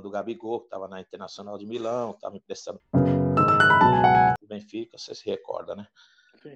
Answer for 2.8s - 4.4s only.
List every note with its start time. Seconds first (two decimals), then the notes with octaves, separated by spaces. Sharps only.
2.93 F#2 C#3 F#3 B3
3.37 G#2 D#3 G#3 E6
3.48 E6
3.60 F#6
3.70 B5
3.81 C#2 B2 F#3 A5
3.93 G#5
4.04 F#5
4.15 G#5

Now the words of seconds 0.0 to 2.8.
do Gabigol, que estava na Internacional de Milão, estava emprestando